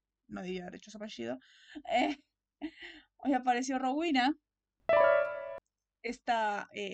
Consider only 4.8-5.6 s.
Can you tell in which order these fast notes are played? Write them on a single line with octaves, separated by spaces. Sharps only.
E5 D5 B5 C#5 F6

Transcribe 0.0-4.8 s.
no diría haber hecho su apellido, eh, hoy apareció Rowena,